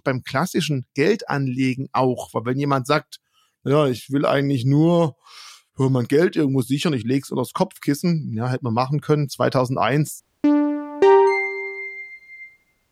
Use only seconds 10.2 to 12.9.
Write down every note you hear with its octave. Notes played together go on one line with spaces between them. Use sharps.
D4
G4 A#5
C7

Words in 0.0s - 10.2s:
beim klassischen Geldanlegen auch. Weil wenn jemand sagt, ja, ich will eigentlich nur hör mein Geld irgendwo sichern, ich leg's unter das Kopfkissen. Ja, hätte man machen können. 2001